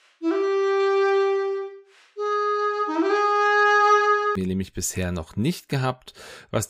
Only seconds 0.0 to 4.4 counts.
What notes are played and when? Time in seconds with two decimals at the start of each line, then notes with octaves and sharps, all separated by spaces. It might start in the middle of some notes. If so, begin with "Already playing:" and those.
0.22 E4
0.31 G4
2.17 G#4
2.87 D#4
2.95 E4
3.02 G4
3.10 G#4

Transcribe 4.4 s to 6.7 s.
wir nämlich bisher noch nicht gehabt, was